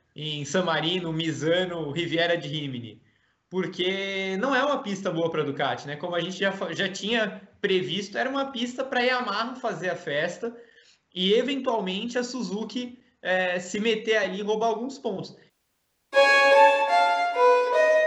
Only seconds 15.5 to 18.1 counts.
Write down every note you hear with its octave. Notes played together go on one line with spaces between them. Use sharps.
C#5 G#5
A5
F5
B4
D#5